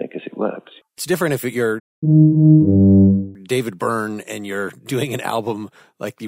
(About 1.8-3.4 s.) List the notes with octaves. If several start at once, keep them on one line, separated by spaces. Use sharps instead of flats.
D#3
D#3
G2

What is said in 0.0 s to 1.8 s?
there because it works. It's different if you're